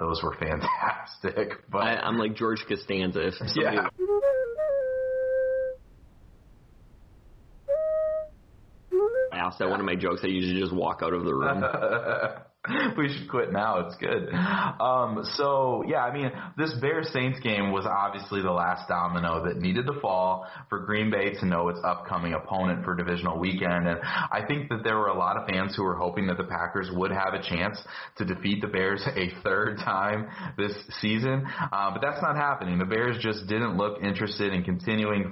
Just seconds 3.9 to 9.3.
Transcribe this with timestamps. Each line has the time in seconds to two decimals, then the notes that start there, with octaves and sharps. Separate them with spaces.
3.99 F#4
4.07 G#4
4.21 C#5
4.32 C5
4.44 A#4
4.57 D#5
4.69 C#5
4.81 C5
7.68 C#5
7.75 D#5
8.92 F#4
8.99 G#4
9.07 A#4
9.14 C5